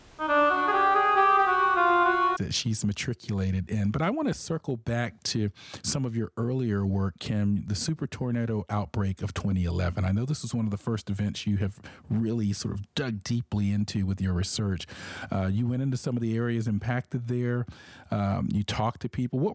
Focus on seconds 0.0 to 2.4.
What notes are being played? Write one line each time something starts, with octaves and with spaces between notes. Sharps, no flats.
D#4
D4
F#4
G#4
G4
G#4
G4
G4
F#4
F4
F#4